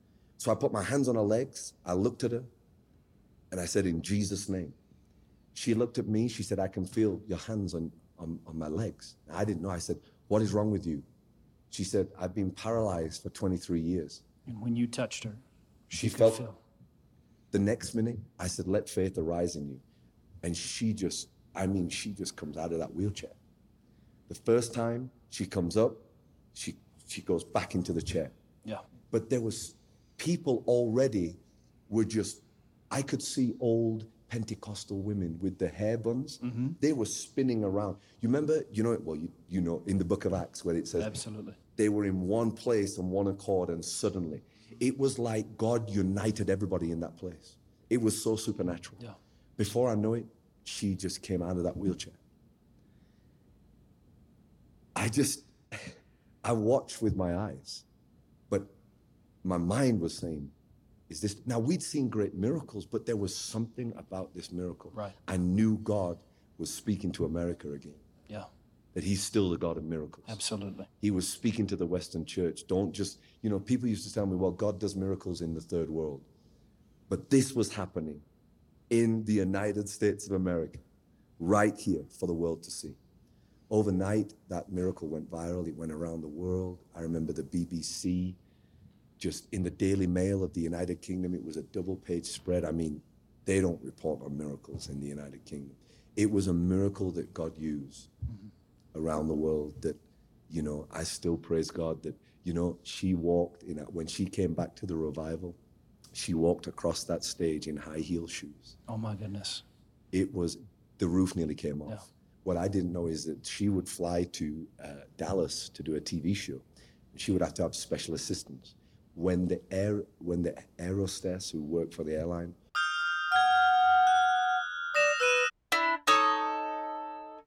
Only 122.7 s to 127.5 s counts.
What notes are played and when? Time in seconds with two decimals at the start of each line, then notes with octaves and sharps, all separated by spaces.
122.75 D#6 F6 G6
123.32 F#5 F6 G#6
124.07 F#6
124.95 D5 D#6 A#6 E7
125.20 B4 E6 F#6 D#7
125.72 D4 E4
126.07 D#4 A4 C#5 D#6